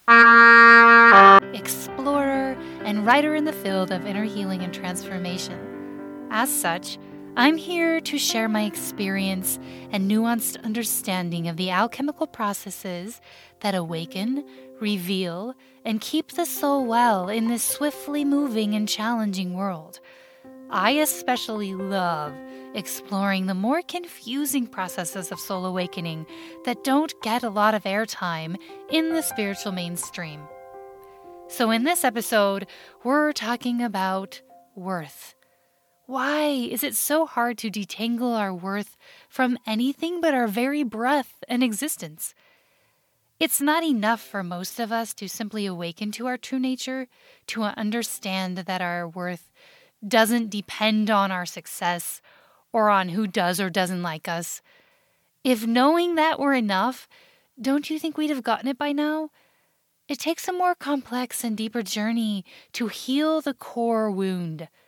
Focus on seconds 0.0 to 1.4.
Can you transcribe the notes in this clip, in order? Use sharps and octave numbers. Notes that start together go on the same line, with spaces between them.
A#3
A#3
G3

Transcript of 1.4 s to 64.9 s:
explorer, and writer in the field of inner healing and transformation. As such, I'm here to share my experience and nuanced understanding of the alchemical processes that awaken, reveal, and keep the soul well in this swiftly moving and challenging world. I especially love exploring the more confusing processes of soul awakening that don't get a lot of airtime in the spiritual mainstream. So, in this episode, we're talking about worth. Why is it so hard to detangle our worth from anything but our very breath and existence? It's not enough for most of us to simply awaken to our true nature, to understand that our worth doesn't depend on our success or on who does or doesn't like us. If knowing that were enough, don't you think we'd have gotten it by now? It takes a more complex and deeper journey to heal the core wound